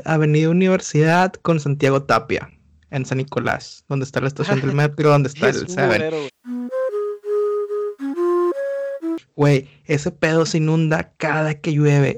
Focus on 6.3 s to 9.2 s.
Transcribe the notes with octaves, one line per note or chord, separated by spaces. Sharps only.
B3
C5
G#4
G#4
G#4
C#4
F4
C#5
E4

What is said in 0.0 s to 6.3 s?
Avenida Universidad con Santiago Tapia en San Nicolás, donde está la estación del metro, donde está Es el Seven.